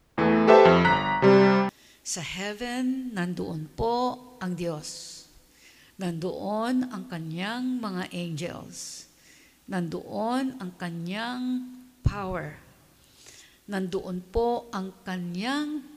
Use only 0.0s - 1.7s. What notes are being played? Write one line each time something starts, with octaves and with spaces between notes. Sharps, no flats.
E2 E3 A3
G4 A4 B4 C5 E5 A5
F2
G1 A#5 F#6 B6
C3 G3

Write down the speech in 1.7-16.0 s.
sa heaven, nandoon po ang Diyos. Nandoon ang kanyang mga angels. Nandoon ang kanyang power. Nandoon po ang kanyang